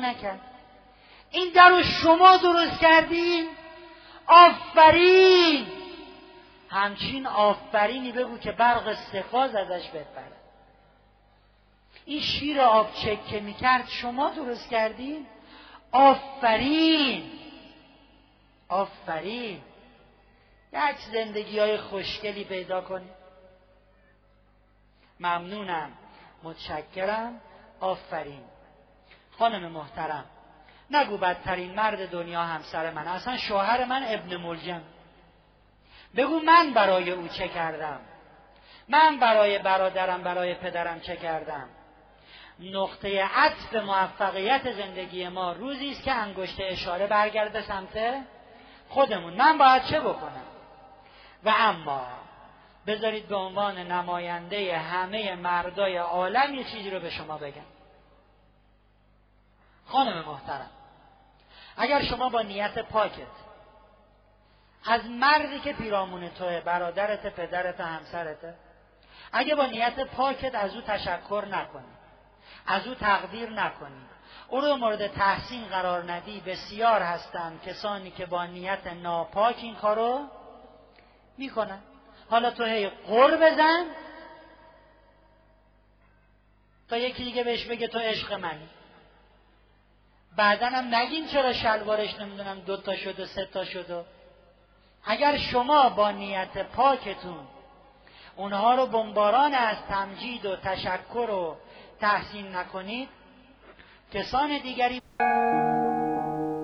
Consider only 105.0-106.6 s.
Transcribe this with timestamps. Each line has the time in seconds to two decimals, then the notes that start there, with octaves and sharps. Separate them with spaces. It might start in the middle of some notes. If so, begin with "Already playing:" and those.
105.20 A#3 F#5 G#5
105.52 D#3
105.85 D#3
106.17 D#3